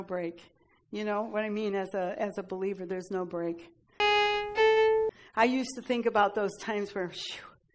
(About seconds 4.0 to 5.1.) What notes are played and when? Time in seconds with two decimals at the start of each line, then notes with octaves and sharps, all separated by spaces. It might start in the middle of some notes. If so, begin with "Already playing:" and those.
Already playing: G#4
4.56 A4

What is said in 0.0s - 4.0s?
break. You know what I mean? As a, as a believer, there's no break.